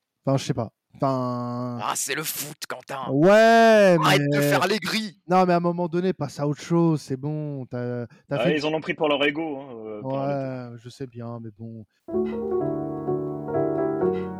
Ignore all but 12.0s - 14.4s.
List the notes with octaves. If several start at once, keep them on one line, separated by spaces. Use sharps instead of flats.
E4
D2 F#4
A#4
G4
F#4
D3 E4
D3 F#4
A#4
D3 E4 G4
E4 G4
F#2 F#4 A#4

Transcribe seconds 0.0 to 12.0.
Enfin, je sais pas. Enfin. Ah, c'est le foot, Quentin. Ouais. Arrête de faire les gris. Non, mais à un moment donné, passe à autre chose. C'est bon. As, as fait... Ils en ont pris pour leur ego. Hein, euh, ouais, je sais bien, mais bon.